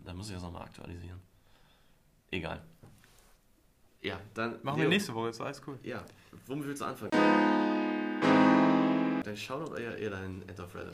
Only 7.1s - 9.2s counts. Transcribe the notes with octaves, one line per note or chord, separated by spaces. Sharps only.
F3 G#3 B3 D#4
A2 E3 G#3 C4 D#4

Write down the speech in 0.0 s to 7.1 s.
Da muss ich das nochmal aktualisieren. Egal. Ja, dann. Machen Leo, wir nächste Woche, ist alles cool. Ja. Womit willst du anfangen?